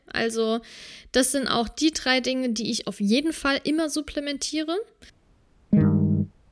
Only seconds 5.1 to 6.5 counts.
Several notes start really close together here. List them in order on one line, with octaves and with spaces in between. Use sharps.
G#3 D#3 G2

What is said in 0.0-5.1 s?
Also das sind auch die drei Dinge, die ich auf jeden Fall immer supplementiere.